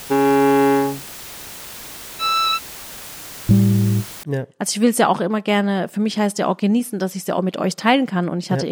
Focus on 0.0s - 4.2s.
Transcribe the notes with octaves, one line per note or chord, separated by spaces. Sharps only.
C#3
E6
A2 G3